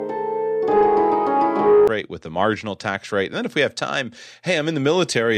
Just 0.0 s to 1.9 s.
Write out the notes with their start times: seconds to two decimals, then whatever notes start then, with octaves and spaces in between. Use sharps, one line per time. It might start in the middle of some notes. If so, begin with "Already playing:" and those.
Already playing: D#3 A3 C5
0.09 A4
0.62 F#4
0.67 D#3 G#3 G#4
0.78 E4 F#4
0.97 E4
1.12 D#4
1.26 C#4
1.41 E4
1.55 D#3 G#3 F#4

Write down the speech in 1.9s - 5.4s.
rate with the marginal tax rate? And then if we have time, hey, I'm in the military